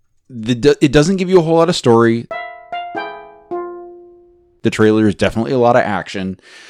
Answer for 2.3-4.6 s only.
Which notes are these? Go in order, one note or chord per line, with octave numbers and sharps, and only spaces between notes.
E5 F5
F5
E4 G#4 G5
F4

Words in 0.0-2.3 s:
the it doesn't give you a whole lot of story.